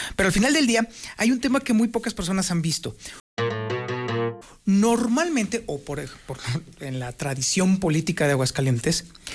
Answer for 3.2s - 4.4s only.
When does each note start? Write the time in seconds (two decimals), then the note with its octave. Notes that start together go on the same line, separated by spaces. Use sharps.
3.38 A#2
3.50 A2
3.70 B2
3.88 B2
4.08 A#2